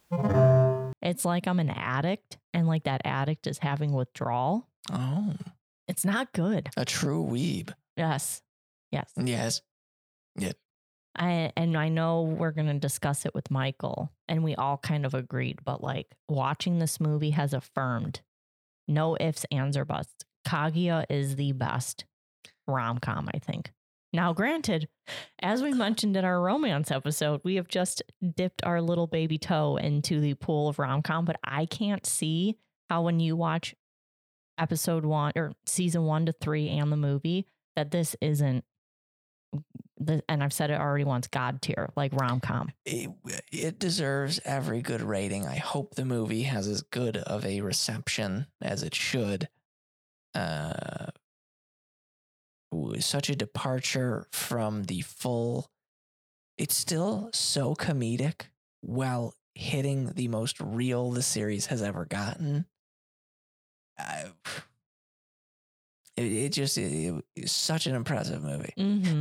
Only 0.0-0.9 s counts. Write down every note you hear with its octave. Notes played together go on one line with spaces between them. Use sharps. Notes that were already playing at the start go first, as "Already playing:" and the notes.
F3
C#3
G#3
G2
C3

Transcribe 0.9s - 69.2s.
it's like I'm an addict and like that addict is having withdrawal. Oh, It's not good. a true weeb. Yes. Yes. Yes. I and I know we're going to discuss it with Michael and we all kind of agreed but like watching this movie has affirmed no ifs ands or buts. Kaguya is the best rom-com, I think. Now granted, as we mentioned in our romance episode, we have just dipped our little baby toe into the pool of rom-com, but I can't see how when you watch episode 1 or season 1 to 3 and the movie that this isn't the, and I've said it already once, God tier, like rom com. It, it deserves every good rating. I hope the movie has as good of a reception as it should. Uh, such a departure from the full. It's still so comedic while hitting the most real the series has ever gotten. It, it just it, it's such an impressive movie. Mm-hmm.